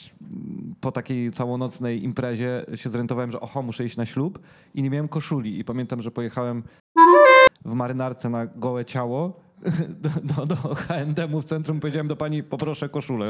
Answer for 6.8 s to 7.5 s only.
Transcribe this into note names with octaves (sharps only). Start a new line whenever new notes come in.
E4
F4
D5
C5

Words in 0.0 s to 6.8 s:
mm, po takiej całonocnej imprezie się zorientowałem, że oho, muszę iść na ślub i nie miałem koszuli i pamiętam, że pojechałem